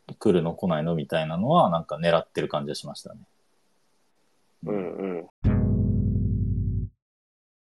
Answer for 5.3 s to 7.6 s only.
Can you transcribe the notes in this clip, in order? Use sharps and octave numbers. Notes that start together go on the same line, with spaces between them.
G#1 F#2 B2 G#3